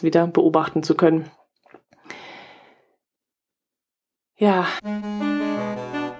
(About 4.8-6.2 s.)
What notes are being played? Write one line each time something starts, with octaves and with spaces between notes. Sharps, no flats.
G#3
G#3
D4
G#3
B2
B2
D4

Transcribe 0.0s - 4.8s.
wieder beobachten zu können. Ja,